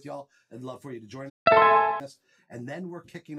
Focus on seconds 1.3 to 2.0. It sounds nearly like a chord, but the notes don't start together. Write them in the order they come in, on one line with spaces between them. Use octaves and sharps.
E5 A4 C6 G#5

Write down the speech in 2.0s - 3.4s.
us. And then we're kicking